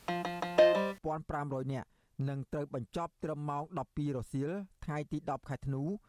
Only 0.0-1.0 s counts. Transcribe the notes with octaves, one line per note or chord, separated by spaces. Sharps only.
F3
F3
F3
F4 C5 D#5
G3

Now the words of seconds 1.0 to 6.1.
1500នាក់ និងត្រូវបញ្ចប់ត្រឹមម៉ោង12រសៀល ថ្ងៃទី10ខែធ្នូ